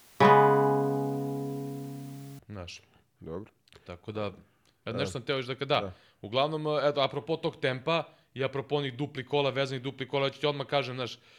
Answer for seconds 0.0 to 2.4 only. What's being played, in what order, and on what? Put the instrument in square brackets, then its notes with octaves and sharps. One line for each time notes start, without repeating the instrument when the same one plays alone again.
[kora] C#3 G#3 B3